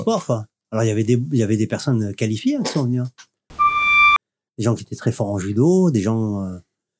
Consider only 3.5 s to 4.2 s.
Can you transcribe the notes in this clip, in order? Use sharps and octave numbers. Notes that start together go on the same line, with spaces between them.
D6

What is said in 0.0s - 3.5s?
sport quoi? Alors il y avait des il y avait des personnes qualifiées qui sont venues. hein.